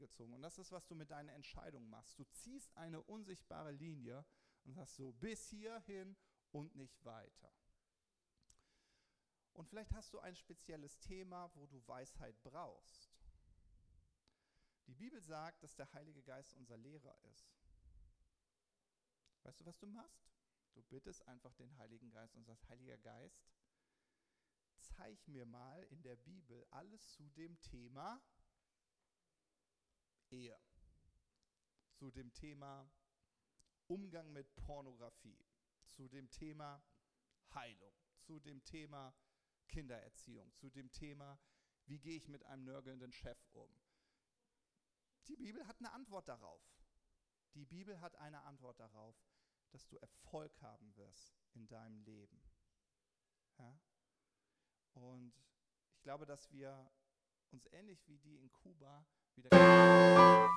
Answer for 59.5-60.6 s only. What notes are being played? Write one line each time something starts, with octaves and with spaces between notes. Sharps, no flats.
A2 F3 C4 C#5
B5 D6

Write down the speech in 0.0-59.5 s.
gezogen. Und das ist, was du mit deiner Entscheidung machst. Du ziehst eine unsichtbare Linie und sagst so bis hierhin und nicht weiter. Und vielleicht hast du ein spezielles Thema, wo du Weisheit brauchst. Die Bibel sagt, dass der Heilige Geist unser Lehrer ist. Weißt du, was du machst? Du bittest einfach den Heiligen Geist und sagst, Heiliger Geist, zeig mir mal in der Bibel alles zu dem Thema Ehe, zu dem Thema Umgang mit Pornografie, zu dem Thema Heilung, zu dem Thema Kindererziehung, zu dem Thema, wie gehe ich mit einem nörgelnden Chef um. Die Bibel hat eine Antwort darauf. Die Bibel hat eine Antwort darauf, dass du Erfolg haben wirst in deinem Leben. Ja? Und ich glaube, dass wir uns ähnlich wie die in Kuba wieder